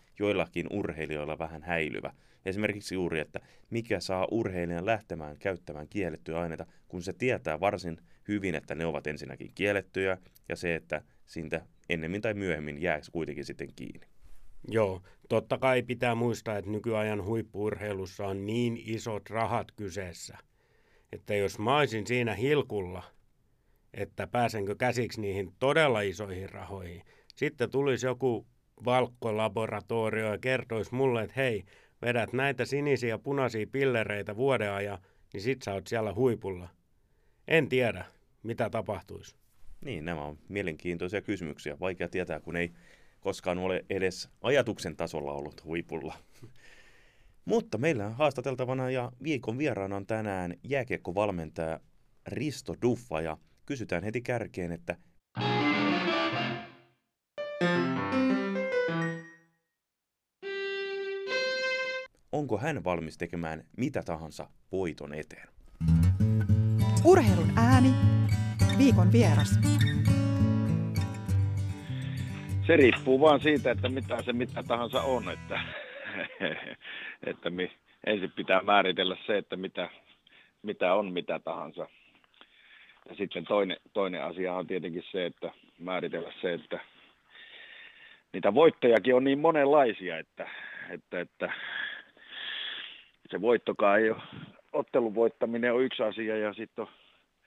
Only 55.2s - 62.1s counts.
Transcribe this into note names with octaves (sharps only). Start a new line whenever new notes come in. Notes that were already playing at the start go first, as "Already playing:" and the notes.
B1 G#4
D3 D4
G#3 D4
F#3 F4
E4 D5
C3 F4
D5
F3
C3
G2
C4
G3
C5
B4
E3
A#6
G4
C5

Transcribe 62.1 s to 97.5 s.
onko hän valmis tekemään mitä tahansa voiton eteen. Urheilun ääni, viikon vieras. Se riippuu vaan siitä, että mitä se mitä tahansa on, että, että mi, ensin pitää määritellä se, että mitä, mitä on mitä tahansa. Ja sitten toinen, toinen asia on tietenkin se, että määritellä se, että niitä voittajakin on niin monenlaisia, että, että, että se voittokaan ei ole, ottelun voittaminen on yksi asia ja sitten on,